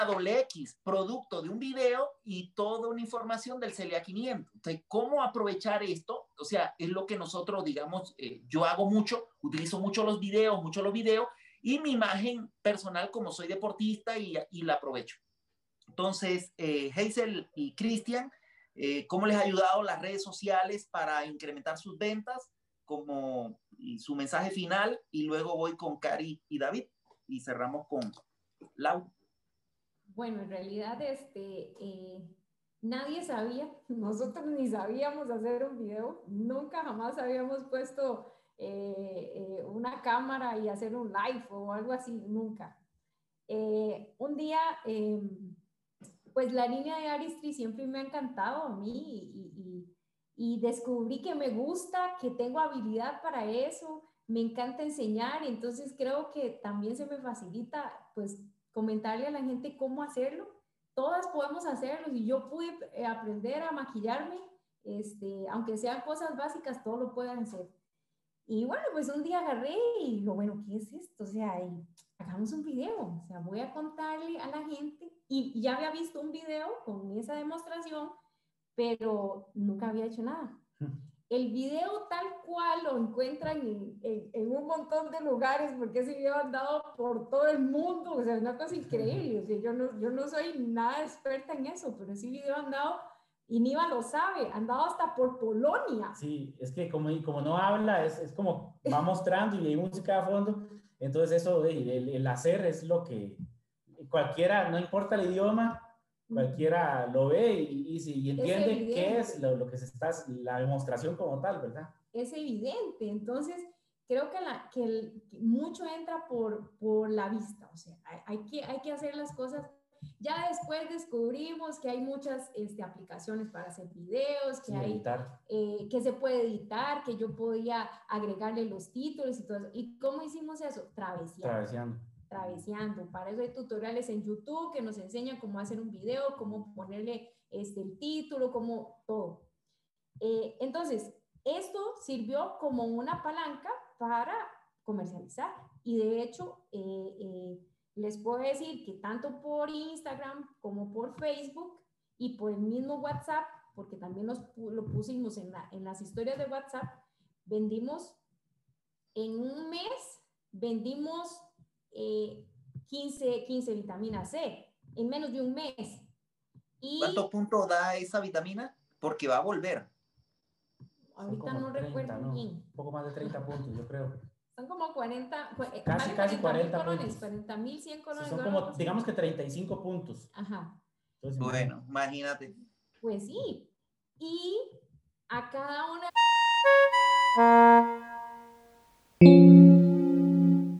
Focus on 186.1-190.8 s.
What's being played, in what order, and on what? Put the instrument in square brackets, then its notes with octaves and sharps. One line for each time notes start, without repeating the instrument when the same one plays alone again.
[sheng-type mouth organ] A#5
C#5
B5
A#3
[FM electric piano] F3 C#4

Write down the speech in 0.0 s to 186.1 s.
doble X, producto de un video y toda una información del CLA 500. Entonces, ¿cómo aprovechar esto? O sea, es lo que nosotros, digamos, eh, yo hago mucho, utilizo mucho los videos, mucho los videos y mi imagen personal como soy deportista y, y la aprovecho. Entonces, eh, Hazel y Cristian, eh, ¿cómo les ha ayudado las redes sociales para incrementar sus ventas? Como su mensaje final y luego voy con Cari y David y cerramos con Lau. Bueno, en realidad este, eh, nadie sabía, nosotros ni sabíamos hacer un video, nunca jamás habíamos puesto eh, eh, una cámara y hacer un live o algo así, nunca. un día, pues la línea de Aristri siempre me ha encantado a mí y descubrí que me gusta, que tengo habilidad para eso, me encanta enseñar y entonces creo que también se me facilita pues comentarle a la gente cómo hacerlo. Todas podemos hacerlo y yo pude eh, aprender a maquillarme, este, aunque sean cosas básicas, todo lo pueden hacer. Y bueno, pues un día agarré y digo, bueno, ¿qué es esto? O sea, hagamos un video, o sea, voy a contarle a la gente y ya había visto un video con esa demostración pero nunca había hecho nada. El video tal cual lo encuentran en, en, un montón de lugares, porque ese video ha andado por todo el mundo, o sea, es una cosa increíble, o sea, yo no, yo no soy nada experta en eso, pero ese video ha andado Y Niva lo sabe, andado hasta por Polonia. Sí, es que como, como no habla, es, es como va mostrando y hay música a fondo, entonces eso, el, el, hacer es lo que cualquiera, no importa el idioma, cualquiera lo ve y, y, entiende qué es lo, lo, que se está, la demostración como tal, ¿verdad? Es evidente, entonces creo que, la, que, mucho entra por, por la vista, o sea, hay, hay, que, hay que hacer las cosas ya después descubrimos que hay muchas este, aplicaciones para hacer videos, que, hay, eh, que se puede editar, que yo podía agregarle los títulos y todo eso. ¿Y cómo hicimos eso? Travesiando. Travesiando. Travesiando. Para eso hay tutoriales en YouTube que nos enseñan cómo hacer un video, cómo ponerle este, el título, cómo todo. Eh, entonces, esto sirvió como una palanca para comercializar. Y de hecho, eh, les puedo decir que tanto por Instagram como por Facebook y por el mismo WhatsApp, porque también nos, lo pusimos en, en las historias de WhatsApp, vendimos en un mes, vendimos 15, eh, 15 vitaminas C en menos de un mes. Y ¿Cuántos puntos da esa vitamina? Porque va a volver. Ahorita no recuerdo bien. Un poco más de 30 puntos, yo creo. Son como 40, eh, casi, casi 40 colones, 40 mil 100 colones. son como, digamos que 35 puntos. Ajá. bueno, imagínate. Pues sí. Y a cada una